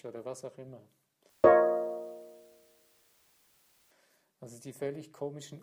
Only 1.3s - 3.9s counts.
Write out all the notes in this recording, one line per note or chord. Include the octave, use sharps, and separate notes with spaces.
F4 A#4 C#5 D#5